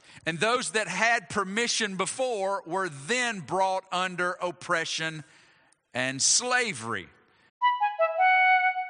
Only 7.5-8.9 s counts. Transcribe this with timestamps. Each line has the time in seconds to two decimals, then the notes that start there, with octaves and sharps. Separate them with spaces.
7.62 B5
7.81 G#5
7.99 E5
8.18 F#5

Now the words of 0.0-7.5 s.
and those that had permission before were then brought under oppression and slavery.